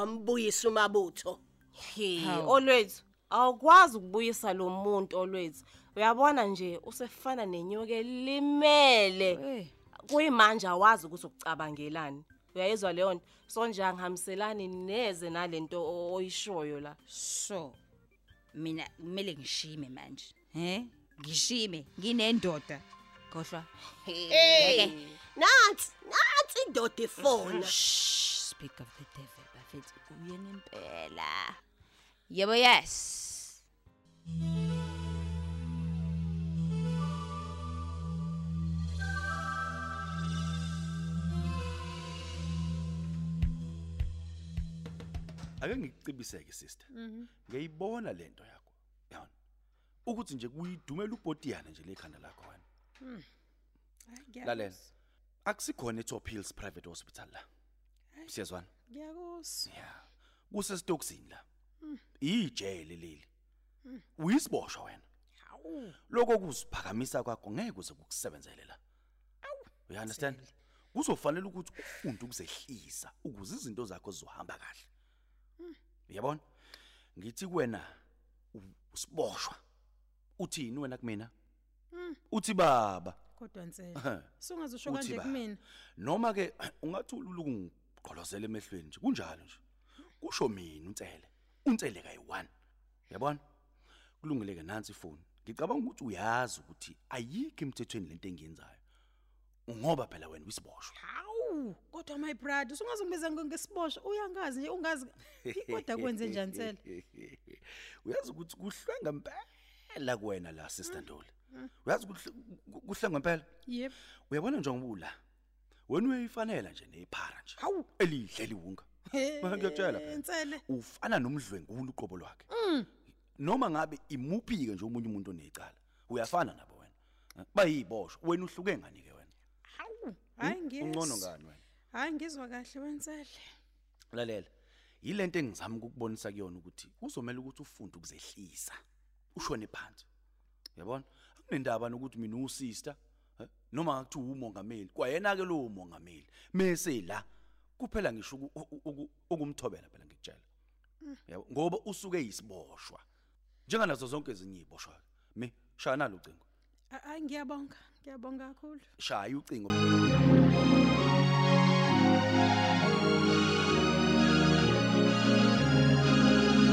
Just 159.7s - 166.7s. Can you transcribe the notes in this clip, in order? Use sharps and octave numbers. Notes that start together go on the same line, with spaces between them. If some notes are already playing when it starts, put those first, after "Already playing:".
Already playing: G#2 D#3 G#3 D#6 F#6
D#2 C#3 F3 C4
C6 D#6
C#3 F#3 C#4 A#5 C#6
G#5 C6
G#2 F3 C4 F#5 A#5
F5 G#5
F#2 D#3 G#3 C#6 F6
D#6 F#6
D#2 D#3 F#3 A#3
F6 G#6
A#2 F3 G#3 C#4 D#6 F#6
F6 G#6
D#2 C#3 G#3 C4 F6 G#6
D#6 F#6